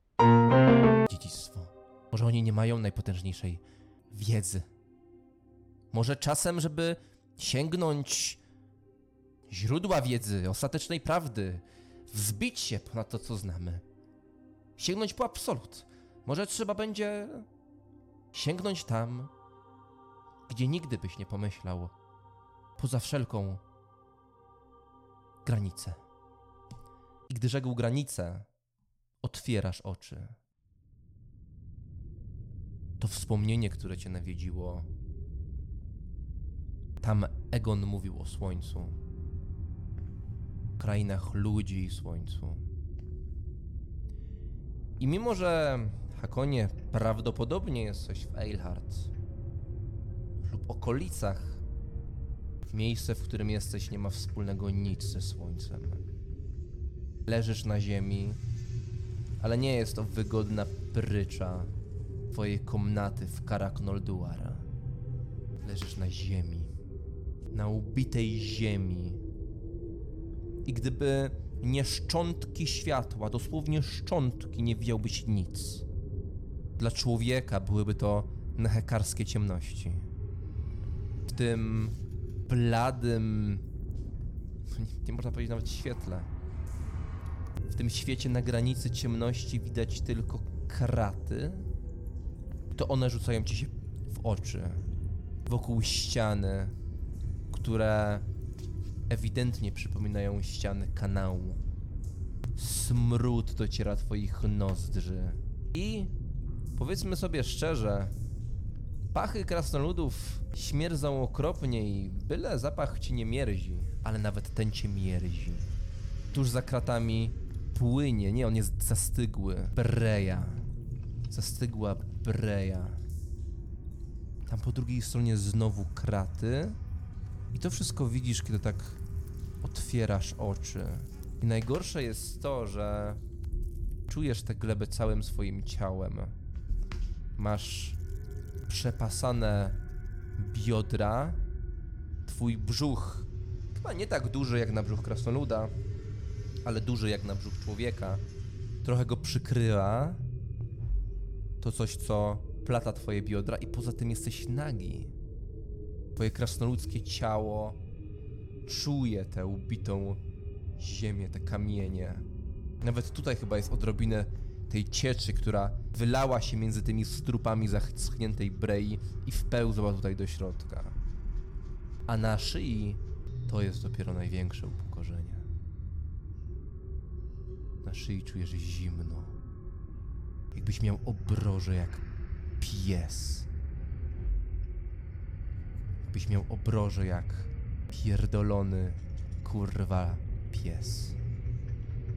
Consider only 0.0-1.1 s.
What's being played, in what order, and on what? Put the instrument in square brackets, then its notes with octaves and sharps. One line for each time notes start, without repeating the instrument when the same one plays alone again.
[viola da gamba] A#2 [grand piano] A#4 A#5
[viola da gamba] C3 [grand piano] C4 C5
[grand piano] A#3 A#4
A3 A4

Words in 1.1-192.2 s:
dziedzictwo? Może oni nie mają najpotężniejszej wiedzy? Może czasem, żeby sięgnąć źródła wiedzy, ostatecznej prawdy, wzbić się ponad to, co znamy, sięgnąć po absolut. Może trzeba będzie sięgnąć tam, gdzie nigdy byś nie pomyślał, poza wszelką granicę. I gdy rzekł granicę, otwierasz oczy. To wspomnienie, które cię nawiedziło, tam Egon mówił o słońcu, krainach ludzi i słońcu. I mimo, że Hakonie prawdopodobnie jesteś w Eilhart lub okolicach, miejsce, w którym jesteś, nie ma wspólnego nic ze słońcem. Leżysz na ziemi, ale nie jest to wygodna prycza twojej komnaty w Karak Nolduar. Leżysz na ziemi na ubitej ziemi. I gdyby nie szczątki światła, dosłownie szczątki, nie widziałbyś nic. Dla człowieka byłyby to nehekarskie ciemności. W tym bladym, nie, nie można powiedzieć nawet świetle. W tym świecie na granicy ciemności widać tylko kraty. To one rzucają ci się w oczy. Wokół ściany, które ewidentnie przypominają ściany kanału. Smród dociera twoich nozdrzy. I powiedzmy sobie szczerze, pachy krasnoludów śmierdzą okropnie i byle zapach ci nie mierzi, ale nawet ten cię mierzi. Tuż za kratami płynie, nie, on jest zastygły, breja. Zastygła breja. Tam po drugiej stronie znowu kraty. I to wszystko widzisz, kiedy tak otwierasz oczy. I najgorsze jest to, że czujesz tę glebę całym swoim ciałem. Masz przepasane biodra, twój brzuch, chyba nie tak duży jak na brzuch krasnoluda, ale duży jak na brzuch człowieka, trochę go przykrywa. To coś, co plata twoje biodra i poza tym jesteś nagi. Twoje krasnoludzkie ciało czuje tę ubitą ziemię, te kamienie. Nawet tutaj chyba jest odrobinę tej cieczy, która wylała się między tymi strupami zaschniętej brei i wpełzła tutaj do środka. A na szyi to jest dopiero największe upokorzenie. Na szyi czujesz zimno. Jakbyś miał obroże jak pies. Jakbyś miał obroże jak pierdolony, kurwa, pies.